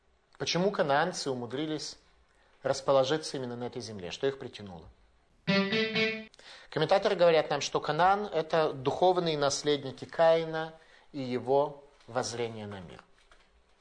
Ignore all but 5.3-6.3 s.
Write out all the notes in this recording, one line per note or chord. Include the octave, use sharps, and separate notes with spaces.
G3
A3
A3